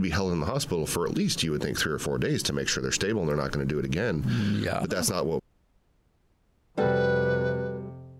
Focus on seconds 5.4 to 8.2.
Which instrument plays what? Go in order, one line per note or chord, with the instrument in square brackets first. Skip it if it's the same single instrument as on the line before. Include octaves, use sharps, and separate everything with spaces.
[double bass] F2 C3 [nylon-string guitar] G3 F#4 A4 [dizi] B4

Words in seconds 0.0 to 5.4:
be held in the hospital for at least you would think three or four days to make sure they're stable and they're not going to do it again. Yeah. But that's not what